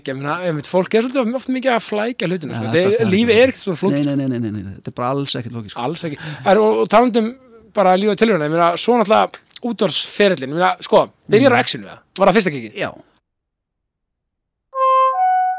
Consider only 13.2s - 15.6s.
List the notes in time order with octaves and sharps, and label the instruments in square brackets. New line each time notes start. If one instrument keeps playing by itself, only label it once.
[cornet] C5
F#5